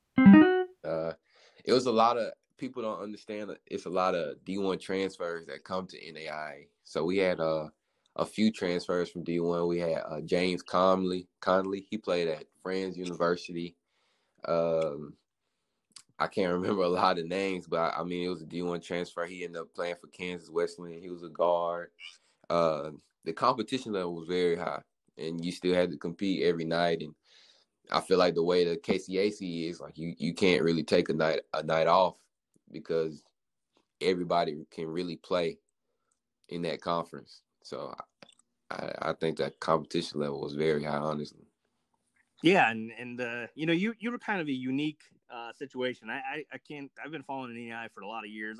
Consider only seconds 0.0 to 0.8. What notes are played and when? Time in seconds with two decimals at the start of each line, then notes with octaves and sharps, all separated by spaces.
0.18 C4
0.26 G3
0.33 D#4
0.41 F#4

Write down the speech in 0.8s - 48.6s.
Uh, it was a lot of people don't understand. It's a lot of D1 transfers that come to NAI. So we had uh, a few transfers from D1. We had uh, James Conley. Conley. He played at Friends University. Um, I can't remember a lot of names, but I mean it was a D1 transfer. He ended up playing for Kansas Wesleyan. He was a guard. Uh, the competition level was very high, and you still had to compete every night. And I feel like the way the KCAC is, like you you can't really take a night a night off because everybody can really play in that conference. So I, I think that competition level was very high, honestly. Yeah, and and uh, you know you you were kind of a unique uh, situation. I, I, I can't I've been following the NEI for a lot of years.